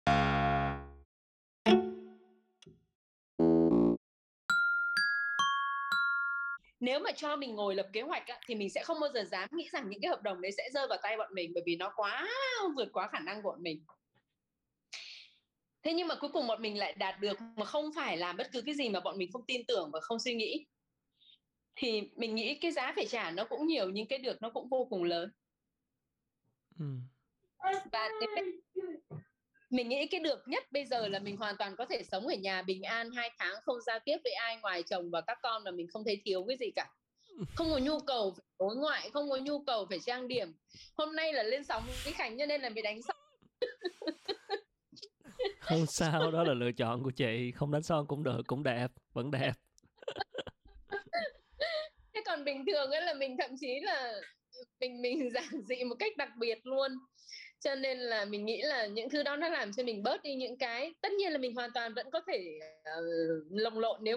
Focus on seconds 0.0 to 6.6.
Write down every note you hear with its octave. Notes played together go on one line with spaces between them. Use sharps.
C#2 F5
A3 F4 F#4
E2
A#1
F6
G#6
C#6
F6